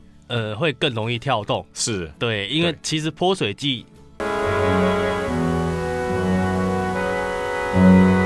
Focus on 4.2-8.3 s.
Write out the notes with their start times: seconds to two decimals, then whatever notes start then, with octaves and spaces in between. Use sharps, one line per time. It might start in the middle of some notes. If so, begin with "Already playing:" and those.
Already playing: A2 G#3 C#4 E4
4.45 F#2
5.27 E2 E3 B3 F#4
6.10 F#2
6.93 F#3 C#4 G#4 B4
7.75 F#2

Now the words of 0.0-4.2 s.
呃，会更容易跳动，是。对，因为其实泼水剂